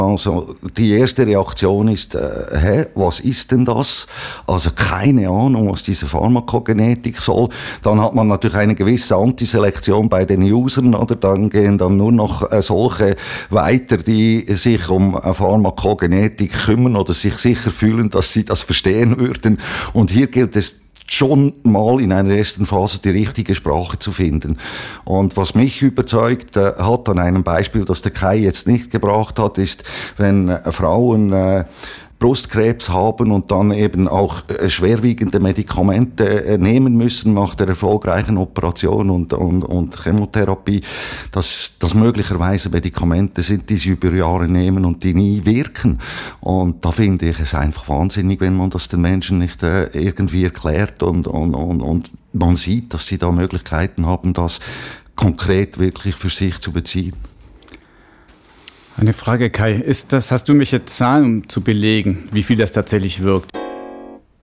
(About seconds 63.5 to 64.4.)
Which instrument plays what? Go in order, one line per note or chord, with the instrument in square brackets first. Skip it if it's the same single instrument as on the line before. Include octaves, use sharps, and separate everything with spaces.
[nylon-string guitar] A#3 C#4 D#4 E4 F#4 C5